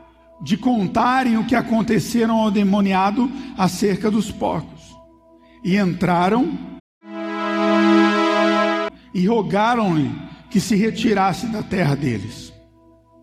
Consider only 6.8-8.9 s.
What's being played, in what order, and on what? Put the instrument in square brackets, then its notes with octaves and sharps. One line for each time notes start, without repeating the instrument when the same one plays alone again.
[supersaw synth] G#3 E4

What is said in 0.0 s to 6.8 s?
de contarem o que aconteceram ao demoniado acerca dos porcos e entraram